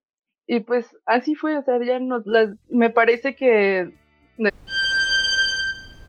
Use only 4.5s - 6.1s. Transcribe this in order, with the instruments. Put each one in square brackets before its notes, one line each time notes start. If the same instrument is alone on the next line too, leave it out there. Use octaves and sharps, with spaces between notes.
[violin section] G6